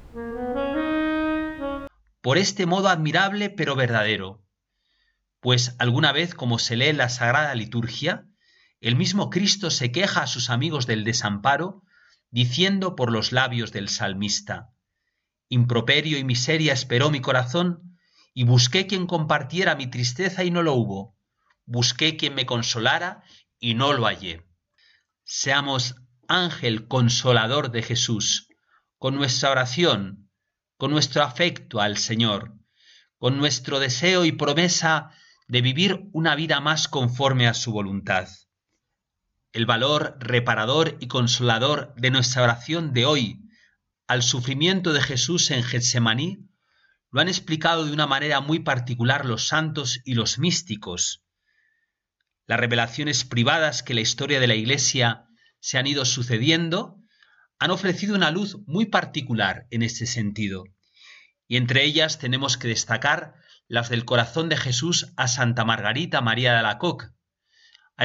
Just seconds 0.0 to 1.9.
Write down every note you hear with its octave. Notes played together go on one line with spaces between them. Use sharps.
A#3
B3
C#4
D#4
C#4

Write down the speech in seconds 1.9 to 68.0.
por este modo admirable pero verdadero. Pues alguna vez, como se lee en la Sagrada Liturgia, el mismo Cristo se queja a sus amigos del desamparo, diciendo por los labios del salmista, Improperio y miseria esperó mi corazón, y busqué quien compartiera mi tristeza y no lo hubo busqué quien me consolara y no lo hallé. Seamos ángel consolador de Jesús, con nuestra oración, con nuestro afecto al Señor, con nuestro deseo y promesa de vivir una vida más conforme a su voluntad. El valor reparador y consolador de nuestra oración de hoy al sufrimiento de Jesús en Getsemaní lo han explicado de una manera muy particular los santos y los místicos, las revelaciones privadas que la historia de la Iglesia se han ido sucediendo han ofrecido una luz muy particular en este sentido. Y entre ellas tenemos que destacar las del corazón de Jesús a Santa Margarita María de Alacoque, a